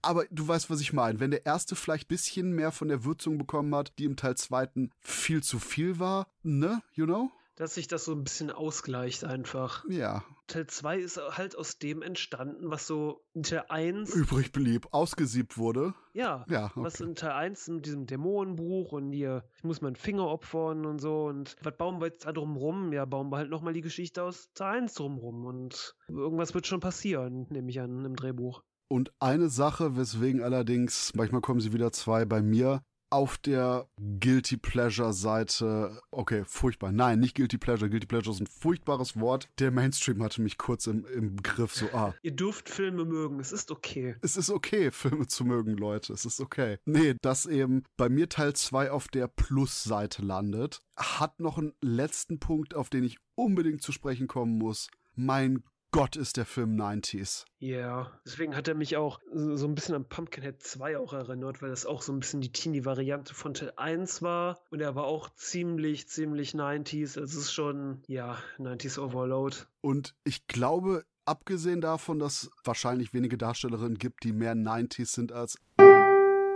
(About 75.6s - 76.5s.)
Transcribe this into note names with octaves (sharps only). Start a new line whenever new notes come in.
G4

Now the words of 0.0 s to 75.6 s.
Aber du weißt, was ich meine. Wenn der erste vielleicht bisschen mehr von der Würzung bekommen hat, die im Teil zweiten viel zu viel war, ne, you know? Dass sich das so ein bisschen ausgleicht einfach. Ja. Teil 2 ist halt aus dem entstanden, was so in Teil 1 übrig blieb, ausgesiebt wurde. Ja, ja okay. was in Teil 1 mit diesem Dämonenbuch und hier, ich muss meinen Finger opfern und so und was bauen wir jetzt da drumrum? Ja, bauen wir halt nochmal die Geschichte aus Teil 1 drumrum und irgendwas wird schon passieren, nehme ich an, im Drehbuch. Und eine Sache, weswegen allerdings, manchmal kommen sie wieder zwei bei mir, auf der Guilty Pleasure Seite, okay, furchtbar. Nein, nicht Guilty Pleasure. Guilty Pleasure ist ein furchtbares Wort. Der Mainstream hatte mich kurz im, im Griff, so, ah. Ihr dürft Filme mögen, es ist okay. Es ist okay, Filme zu mögen, Leute. Es ist okay. Nee, dass eben bei mir Teil 2 auf der Plus-Seite landet, hat noch einen letzten Punkt, auf den ich unbedingt zu sprechen kommen muss. Mein Gott ist der Film 90s. Ja, yeah. deswegen hat er mich auch so ein bisschen an Pumpkinhead 2 auch erinnert, weil das auch so ein bisschen die Teenie-Variante von Teil 1 war. Und er war auch ziemlich, ziemlich 90s. Es ist schon, ja, 90s Overload. Und ich glaube, Abgesehen davon, dass wahrscheinlich wenige Darstellerinnen gibt, die mehr 90s sind als